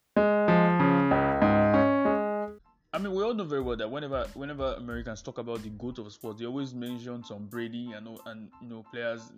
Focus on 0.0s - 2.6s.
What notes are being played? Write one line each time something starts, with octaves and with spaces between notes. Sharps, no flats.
G#3
F3
C#3
C#2
G#2
C#4
G#3